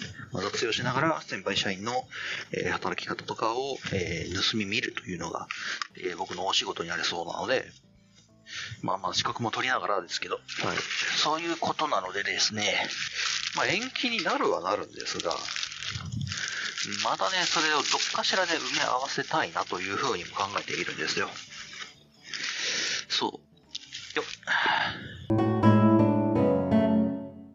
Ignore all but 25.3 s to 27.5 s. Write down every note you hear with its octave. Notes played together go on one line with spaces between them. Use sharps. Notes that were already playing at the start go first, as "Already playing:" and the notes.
Already playing: A2 G#3
F#4
A2 G#3 E4
D4
F#2 C#3 G#3 B3
A3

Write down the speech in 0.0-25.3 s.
まあ、雑用しながら先輩社員の、えー働き方とかを、えー盗み見るというのが、えー僕のお仕事になりそうなので、まあまあ資格も取りながらですけど、はい。そういうことなのでですね、まあ延期になるはなるんですが、またね、それをどっかしらで埋め合わせたいなというふうにも考えているんですよ。そう。よっ。